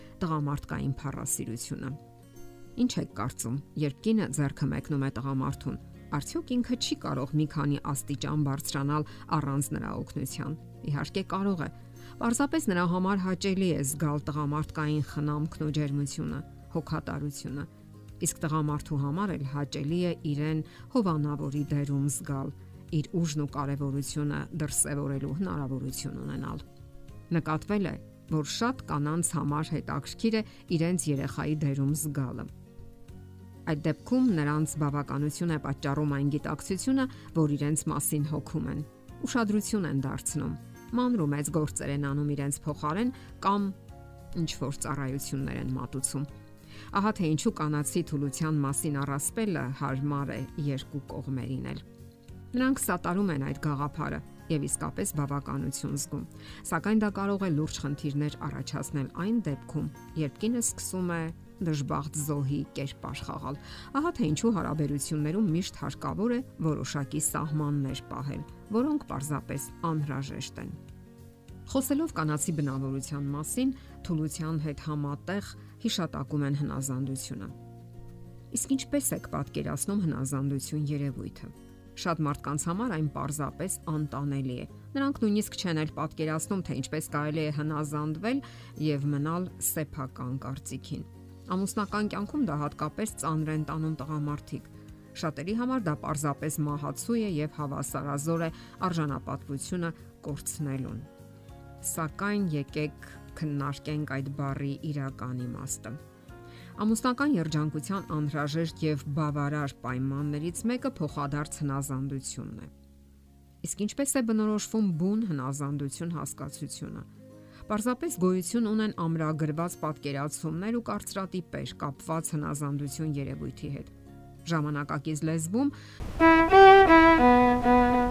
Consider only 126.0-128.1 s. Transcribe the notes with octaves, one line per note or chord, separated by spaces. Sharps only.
E4
G4
E4
B3
B3